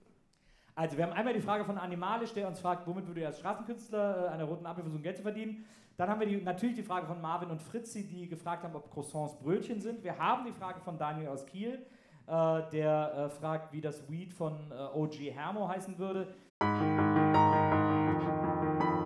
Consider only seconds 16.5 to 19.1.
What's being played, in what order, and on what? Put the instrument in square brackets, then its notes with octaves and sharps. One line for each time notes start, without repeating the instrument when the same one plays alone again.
[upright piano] G#2 B5
D#3
G#2
D#3
G#2 A#5
D#3
G#2
D#3
F2
D#3
F2
D#3
F2 B5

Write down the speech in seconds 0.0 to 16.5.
Also, wir haben einmal die Frage von Animalisch, der uns fragt, womit würde er als Straßenkünstler äh, an der roten Ampel versuchen, Geld zu verdienen. Dann haben wir die, natürlich die Frage von Marvin und Fritzi, die gefragt haben, ob Croissants Brötchen sind. Wir haben die Frage von Daniel aus Kiel, äh, der äh, fragt, wie das Weed von OG Hermo heißen würde.